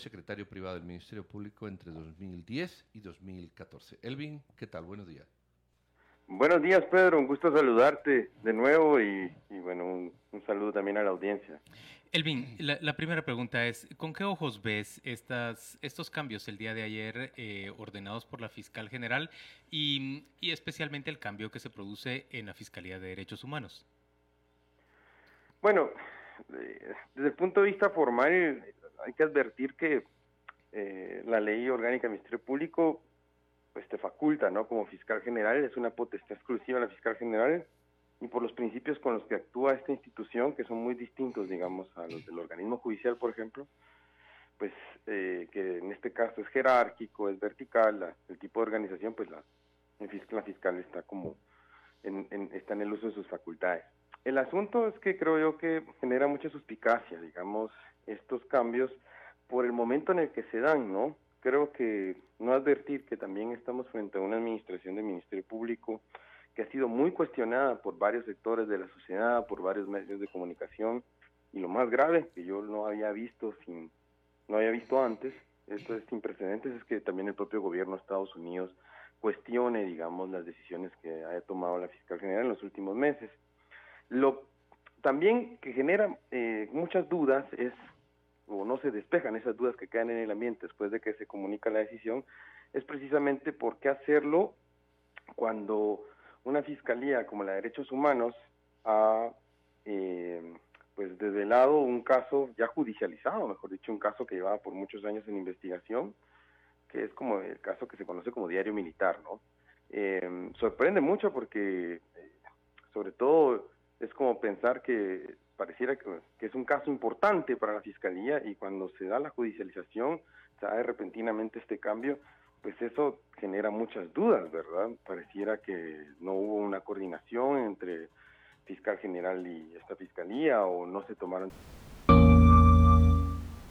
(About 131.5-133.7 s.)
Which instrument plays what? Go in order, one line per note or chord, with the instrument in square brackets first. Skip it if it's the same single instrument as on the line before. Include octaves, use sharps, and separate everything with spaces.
[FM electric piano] A1 E2 A#3 C#4 D6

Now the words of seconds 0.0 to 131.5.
secretario privado del Ministerio Público entre 2010 y 2014. Elvin, ¿qué tal? Buenos días. Buenos días, Pedro. Un gusto saludarte de nuevo y, bueno, un, saludo también a la audiencia. Elvin, la, primera pregunta es, ¿con qué ojos ves estas, estos cambios el día de ayer eh, ordenados por la fiscal general y, especialmente el cambio que se produce en la Fiscalía de Derechos Humanos? Bueno, eh, desde el punto de vista formal hay que advertir que eh, la ley orgánica del Ministerio Público pues te faculta, ¿no? Como fiscal general, es una potestad exclusiva de la fiscal general y por los principios con los que actúa esta institución, que son muy distintos, digamos, a los del organismo judicial, por ejemplo, pues eh, que en este caso es jerárquico, es vertical, el tipo de organización, pues la, la fiscal está como en, está en el uso de sus facultades. El asunto es que creo yo que genera mucha suspicacia, digamos, estos cambios por el momento en el que se dan, ¿no? Creo que no advertir que también estamos frente a una administración del Ministerio Público que ha sido muy cuestionada por varios sectores de la sociedad, por varios medios de comunicación, y lo más grave que yo no había visto sin no había visto antes, esto es sin precedentes, es que también el propio gobierno de Estados Unidos cuestione, digamos, las decisiones que haya tomado la fiscal general en los últimos meses. Lo también que genera eh, muchas dudas es o no se despejan esas dudas que quedan en el ambiente después de que se comunica la decisión, es precisamente por qué hacerlo cuando una fiscalía como la de derechos humanos ha eh, pues desvelado un caso ya judicializado, mejor dicho, un caso que llevaba por muchos años en investigación, que es como el caso que se conoce como diario militar, ¿no? Eh, sorprende mucho porque, eh, sobre todo, es como pensar que pareciera que, es un caso importante para la Fiscalía y cuando se da la judicialización, se da repentinamente este cambio, pues eso genera muchas dudas, ¿verdad? Pareciera que no hubo una coordinación entre fiscal general y esta fiscalía o no se tomaron